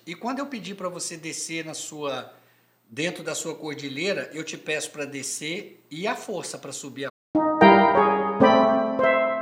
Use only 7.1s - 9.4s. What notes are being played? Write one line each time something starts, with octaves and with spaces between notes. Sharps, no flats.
D#4
G3 E4 A#4 F5 G5 A#5
G#4 C#5
A3 C4 D5 G5 B5
C5 E5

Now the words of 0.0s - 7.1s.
E quando eu pedir para você descer na sua dentro da sua cordilheira, eu te peço para descer e a força para subir a